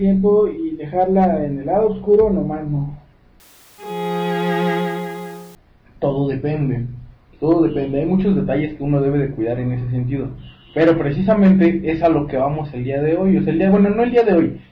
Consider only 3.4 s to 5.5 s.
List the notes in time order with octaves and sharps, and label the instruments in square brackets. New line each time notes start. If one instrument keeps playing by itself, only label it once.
[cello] F3 G#4